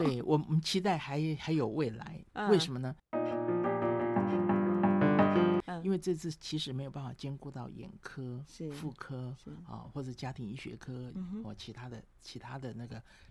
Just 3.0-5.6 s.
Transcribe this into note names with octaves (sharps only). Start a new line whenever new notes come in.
A#2 D#4
A#2
F3
A#2 G4
A#2
A#2
G2
F3
G2
F3
G2
D3
G2 D#5
F3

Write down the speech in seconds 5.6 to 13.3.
嗯因为这次其实没有办法兼顾到眼科、是妇科啊，或者家庭医学科嗯或其他的其他的那个，